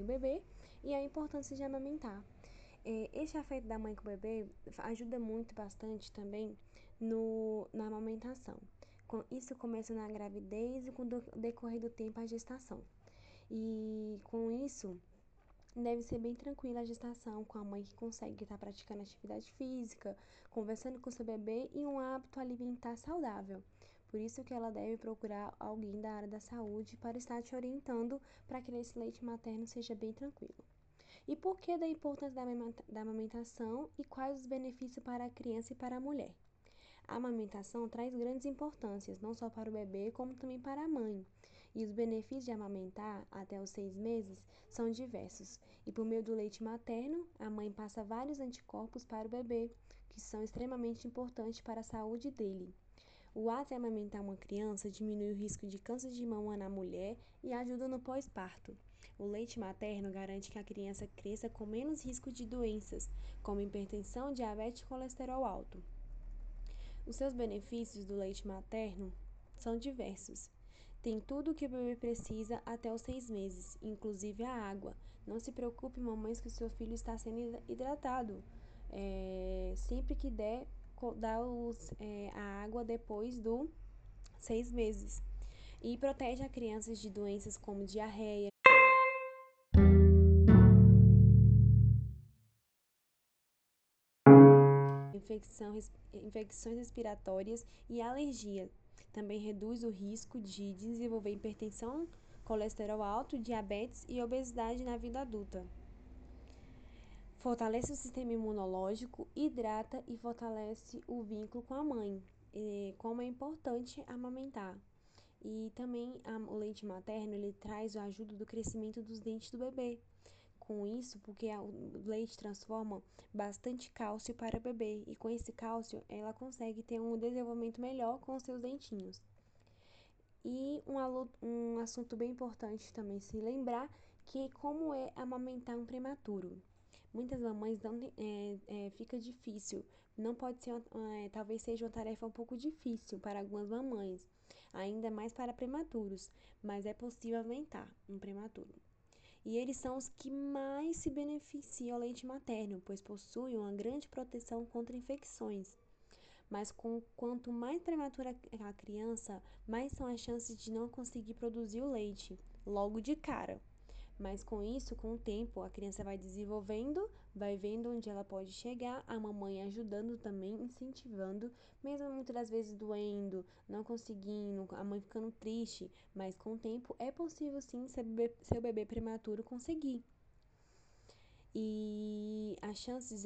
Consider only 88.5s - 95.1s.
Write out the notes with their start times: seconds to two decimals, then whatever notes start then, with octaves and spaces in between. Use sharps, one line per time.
88.66 C5
89.74 E2 G3
90.48 C#2 A2 F#3 A3
94.26 C#3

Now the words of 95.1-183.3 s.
infecção, infecções respiratórias e alergia. Também reduz o risco de desenvolver hipertensão, colesterol alto, diabetes e obesidade na vida adulta. Fortalece o sistema imunológico, hidrata e fortalece o vínculo com a mãe. E como é importante amamentar. E também a, o leite materno ele traz a ajuda do crescimento dos dentes do bebê. Com isso, porque a, o leite transforma bastante cálcio para o bebê e com esse cálcio ela consegue ter um desenvolvimento melhor com seus dentinhos. E um, um assunto bem importante também se lembrar que como é amamentar um prematuro. Muitas mamães não é, é, fica difícil, não pode ser, é, talvez seja uma tarefa um pouco difícil para algumas mamães ainda mais para prematuros, mas é possível aumentar um prematuro. E eles são os que mais se beneficiam ao leite materno, pois possuem uma grande proteção contra infecções. Mas com quanto mais prematura a criança, mais são as chances de não conseguir produzir o leite logo de cara. Mas com isso, com o tempo, a criança vai desenvolvendo, vai vendo onde ela pode chegar, a mamãe ajudando também, incentivando, mesmo muitas das vezes doendo, não conseguindo, a mãe ficando triste, mas com o tempo é possível sim seu bebê, seu bebê prematuro conseguir. E as chances